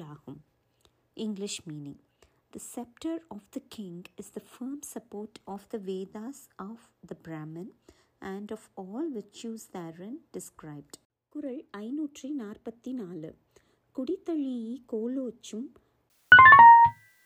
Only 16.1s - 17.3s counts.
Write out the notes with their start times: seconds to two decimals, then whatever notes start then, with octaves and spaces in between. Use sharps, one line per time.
16.32 F#6
16.39 C6
16.45 A6
16.52 C#6
16.59 A#5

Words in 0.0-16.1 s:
ஆகும் English meaning the sceptre of the king is the firm support of the Vedas of the Brahman and of all virtues therein described Kural ஐநூற்றி நாற்பத்தி நாலு குடித்தழியி கோலோச்சும்